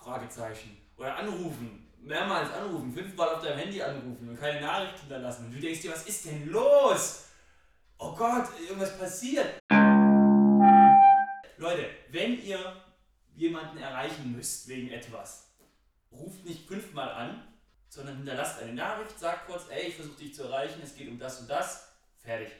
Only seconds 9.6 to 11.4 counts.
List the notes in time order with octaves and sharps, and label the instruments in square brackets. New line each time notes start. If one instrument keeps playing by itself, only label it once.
[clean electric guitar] C#2
[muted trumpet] G5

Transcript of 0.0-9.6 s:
Fragezeichen. Oder anrufen, mehrmals anrufen, fünfmal auf deinem Handy anrufen und keine Nachricht hinterlassen. Und du denkst dir, was ist denn los? Oh Gott, irgendwas passiert.